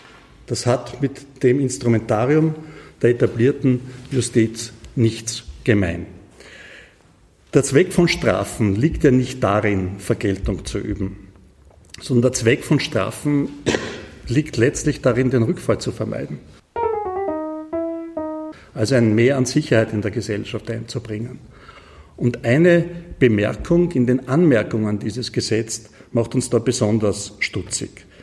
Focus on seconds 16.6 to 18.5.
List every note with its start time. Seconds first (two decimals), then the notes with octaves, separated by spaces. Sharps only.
16.76 A#4
16.83 A4
16.93 G#4
17.05 F#4
17.16 G4
17.28 D#4
17.73 E4
18.17 D#4